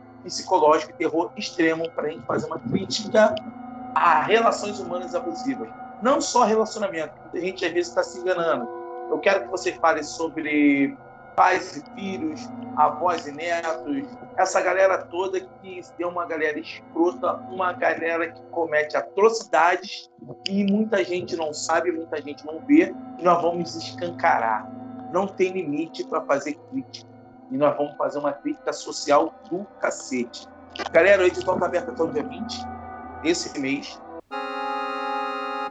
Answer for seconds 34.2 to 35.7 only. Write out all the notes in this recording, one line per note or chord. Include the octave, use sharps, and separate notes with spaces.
C4 C#4 G#4 D#6 F6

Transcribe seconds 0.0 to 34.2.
psicológico e terror extremo para a gente fazer uma crítica a relações humanas abusivas. Não só relacionamento, a gente às vezes está se enganando. Eu quero que você fale sobre pais e filhos, avós e netos, essa galera toda que é uma galera escrota, uma galera que comete atrocidades e muita gente não sabe, muita gente não vê, e nós vamos escancarar. Não tem limite para fazer crítica. E nós vamos fazer uma crítica social do cacete. Galera, o edital está aberto até o dia 20 desse mês.